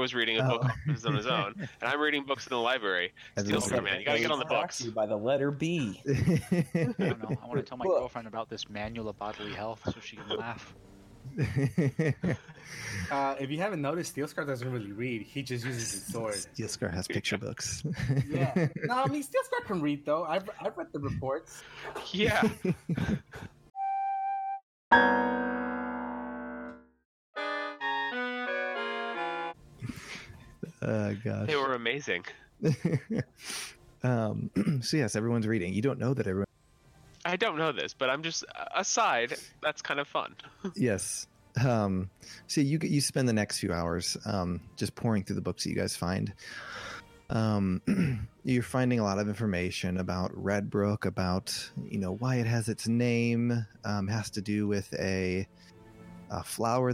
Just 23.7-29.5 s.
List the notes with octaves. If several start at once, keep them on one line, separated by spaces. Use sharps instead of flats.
G5
C2 B3 C#5 A#5 G6 G#6
D4 G#4 B4 D5 D#5
C#3 G#5 A#5
B3
B3 F#4 B4 C#5 D5
A#3 F4 G#4 C#5 F5
E3 C#4 F4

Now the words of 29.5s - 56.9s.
Oh gosh. they were amazing. um, so yes, everyone's reading. You don't know that everyone I don't know this, but I'm just aside. That's kind of fun. yes. Um, so you you spend the next few hours um, just pouring through the books that you guys find. Um, you're finding a lot of information about Redbrook, about you know why it has its name. Um, has to do with a, a flower